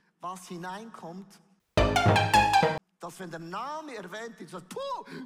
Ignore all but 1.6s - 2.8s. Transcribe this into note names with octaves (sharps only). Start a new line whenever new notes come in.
G#1 D5
F5
G#2 D#3
G5
G#1 G#5
G5
D#3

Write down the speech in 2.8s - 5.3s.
dass wenn der Name erwähnt ist, sagt, puh,